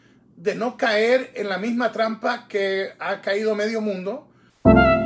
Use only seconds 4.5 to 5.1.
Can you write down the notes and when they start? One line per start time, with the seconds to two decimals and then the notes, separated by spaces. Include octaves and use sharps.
4.65 C2 C3 F3 A3 E5
4.75 F5
4.85 E5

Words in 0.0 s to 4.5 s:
de no caer en la misma trampa que ha caído medio mundo